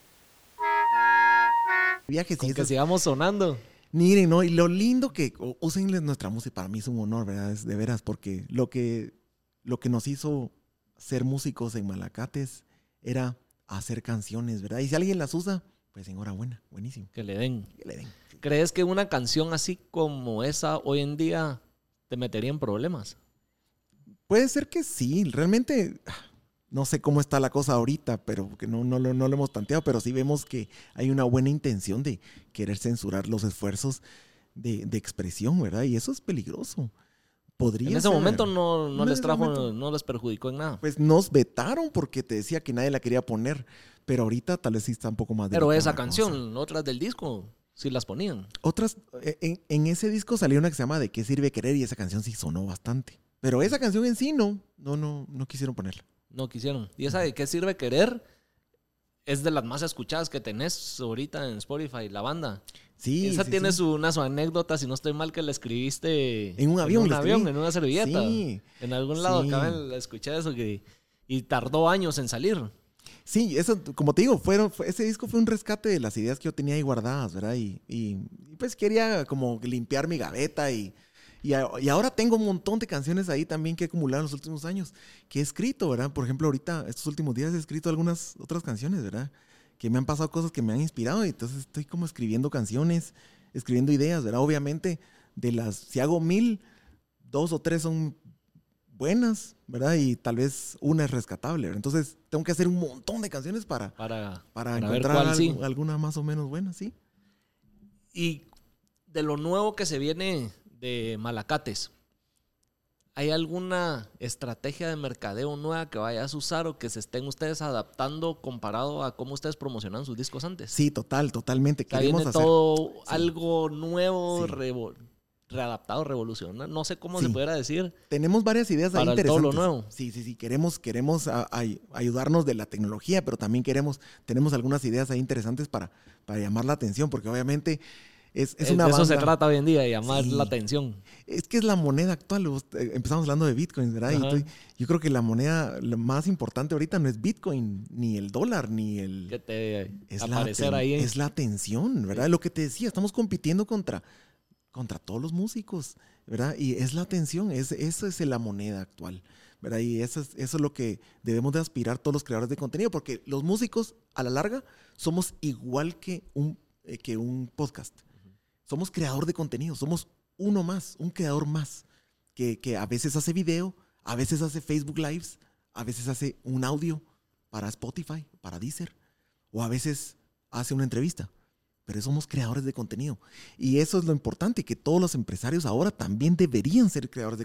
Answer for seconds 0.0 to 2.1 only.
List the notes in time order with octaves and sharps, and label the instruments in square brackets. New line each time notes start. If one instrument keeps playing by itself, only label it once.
[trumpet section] E4 G#4 [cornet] A#5
[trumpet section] A#3 F4 G#5
F4 F#4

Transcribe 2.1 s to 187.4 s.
viajes. Con que sigamos sonando. Miren, ¿no? Y lo lindo que usenles nuestra música, para mí es un honor, ¿verdad? Es de veras, porque lo que, lo que nos hizo ser músicos en Malacates era hacer canciones, ¿verdad? Y si alguien las usa, pues enhorabuena, buenísimo. Que le den. Que le den. ¿Crees que una canción así como esa hoy en día te metería en problemas? Puede ser que sí, realmente no sé cómo está la cosa ahorita, pero que no, no, lo, hemos tanteado, pero sí vemos que hay una buena intención de querer censurar los esfuerzos de, expresión, ¿verdad? Y eso es peligroso. Podría en ese momento no, les trajo, no les perjudicó en nada. Pues nos vetaron porque te decía que nadie la quería poner, pero ahorita tal vez sí está un poco más. Pero esa canción, otras del disco, sí las ponían. Otras, en, en, ese disco salió una que se llama ¿De qué sirve querer? y esa canción sí sonó bastante. Pero esa canción en sí no, no, no, no quisieron ponerla. No quisieron. ¿Y esa de qué sirve querer? es de las más escuchadas que tenés ahorita en Spotify, la banda. Sí. Esa sí, tiene sí. Su, una su anécdota, si no estoy mal, que la escribiste En un avión En un avión, en una servilleta. Sí. En algún lado, acá la escuché eso que, y tardó años en salir. Sí, eso, como te digo, fueron, fue- ese disco fue un rescate de las ideas que yo tenía ahí guardadas, ¿verdad? Y, y- y, pues quería como limpiar mi gaveta y, y, a- y ahora tengo un montón de canciones ahí también que he acumulado en los últimos años, que he escrito, ¿verdad? Por ejemplo, ahorita, estos últimos días he escrito algunas otras canciones, ¿verdad? Que me han pasado cosas que me han inspirado y entonces estoy como escribiendo canciones, escribiendo ideas, ¿verdad? Obviamente, de las, si hago mil, dos o tres son buenas, ¿verdad? Y tal vez una es rescatable, ¿verdad? Entonces tengo que hacer un montón de canciones para, Para, para, para encontrar cuál algo- sí. alguna más o menos buena, sí. Y de lo nuevo que se viene de Malacates, ¿hay alguna estrategia de mercadeo nueva que vayas a usar o que se estén ustedes adaptando comparado a cómo ustedes promocionaban sus discos antes? Sí, total, totalmente. Queremos viene hacer. todo algo nuevo, Sí. revo- readaptado, revolucionario. No sé cómo Sí. se pudiera decir. Tenemos varias ideas ahí Para el todo lo interesantes. nuevo. Sí, sí, sí. Queremos, queremos a- a- ayudarnos de la tecnología, pero también queremos, tenemos algunas ideas ahí interesantes para, para llamar la atención, porque obviamente es, es Eh, una de eso se trata hoy en día, llamar Sí. la atención. Es que es la moneda actual. eh, Empezamos hablando de Bitcoin, ¿verdad? Y Ajá. estoy- yo creo que la moneda más importante ahorita no es Bitcoin, ni el dólar, ni el. Que te es la, aparecer ahí. en- es la atención, ¿verdad? Lo que te decía, estamos compitiendo contra, contra todos los músicos, ¿verdad? Y es la atención, es, eso es la moneda actual, ¿verdad? Y eso es, eso es lo que debemos de aspirar todos los creadores de contenido, porque los músicos, a la larga, somos igual que un, eh, que un podcast. Somos creador de contenido, somos uno más, un creador más, que, a veces hace video, a veces hace Facebook Lives, a veces hace un audio para Spotify, para Deezer, o a veces hace una entrevista. Pero somos creadores de contenido. Y eso es lo importante, que todos los empresarios ahora también deberían ser creadores de